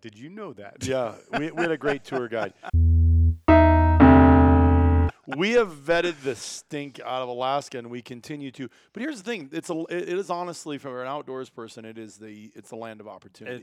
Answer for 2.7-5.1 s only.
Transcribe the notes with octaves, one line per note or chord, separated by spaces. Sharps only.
E2
E2 D#4 E5
D2 C3